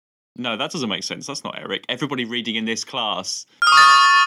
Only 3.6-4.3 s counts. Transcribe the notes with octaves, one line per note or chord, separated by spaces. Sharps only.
F6
D#6
C#6
A6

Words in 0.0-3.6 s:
No, that doesn't make sense. That's not Eric. Everybody reading in this class.